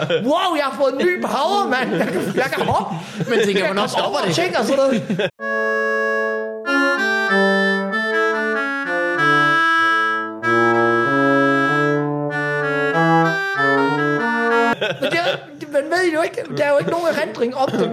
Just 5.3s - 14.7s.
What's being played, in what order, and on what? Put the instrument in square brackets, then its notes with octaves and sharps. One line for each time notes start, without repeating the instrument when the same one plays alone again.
[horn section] A3 [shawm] C#5
[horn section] C#4 [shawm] F4
[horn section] A3 [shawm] G4
[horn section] G3 [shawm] A4
[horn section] A3 [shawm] A4
[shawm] E4
D4
C#4
[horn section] F3 [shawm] D4
[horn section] D3 [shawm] E4
[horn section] A2
[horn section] A#2 [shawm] E4
[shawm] E4
[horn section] C#3
D3
[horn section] D3 [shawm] D4
[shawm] C#4
[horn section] E3 [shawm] E4
[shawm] G4
[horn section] C#3 [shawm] A4
[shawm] A#4
[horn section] D3
[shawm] E4
[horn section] A#3 [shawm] D4
[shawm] C#4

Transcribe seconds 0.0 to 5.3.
Wow, jeg har fået en ny power, mand. Jeg kan, jeg kan hoppe. Men tænker, hvornår kan stopper det? og ting og sådan noget.